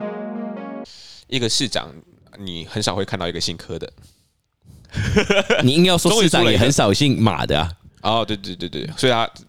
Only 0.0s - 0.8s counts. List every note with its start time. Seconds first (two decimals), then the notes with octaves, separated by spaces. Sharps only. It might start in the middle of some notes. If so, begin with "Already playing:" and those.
Already playing: F#3 G#3 A#3
0.13 G#3
0.35 A#3
0.57 C#4